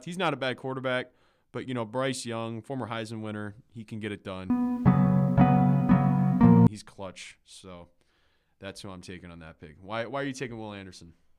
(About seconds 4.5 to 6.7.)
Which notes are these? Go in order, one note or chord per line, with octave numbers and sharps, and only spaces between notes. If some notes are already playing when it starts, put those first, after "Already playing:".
Already playing: B3
C#3 F#3 B3
C#3 F#3 B3
C#3 F#3 B3
A#2 F3 A#3